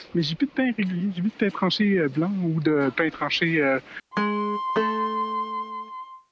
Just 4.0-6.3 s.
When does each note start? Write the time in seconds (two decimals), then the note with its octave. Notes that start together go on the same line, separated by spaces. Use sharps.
4.17 G#3 C6
4.76 A3 A4